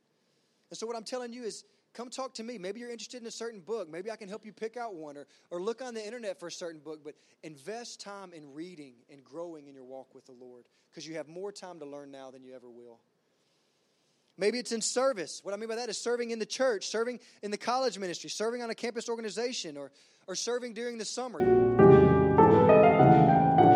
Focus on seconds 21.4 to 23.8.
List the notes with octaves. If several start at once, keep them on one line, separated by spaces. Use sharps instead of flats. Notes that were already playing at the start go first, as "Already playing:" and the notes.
Already playing: A#1 A#2 G3 C4 F#4
F2 C#3 E3 G#3 G4
G#2 E3 G#3 C4 D#4 A4
B4
D#5
F5
D#2 C#3 E3 A3 F#5
G5
A2 F3 A3 D4 F#5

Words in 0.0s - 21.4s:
And so, what I'm telling you is, come talk to me. Maybe you're interested in a certain book. Maybe I can help you pick out one or, or look on the internet for a certain book. But invest time in reading and growing in your walk with the Lord because you have more time to learn now than you ever will. Maybe it's in service. What I mean by that is serving in the church, serving in the college ministry, serving on a campus organization, or, or serving during the summer.